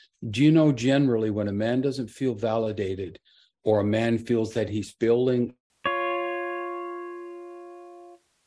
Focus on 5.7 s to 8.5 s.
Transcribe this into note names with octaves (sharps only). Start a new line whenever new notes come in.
F4 C#5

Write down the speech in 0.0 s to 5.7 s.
Do you know generally when a man doesn't feel validated or a man feels that he's failing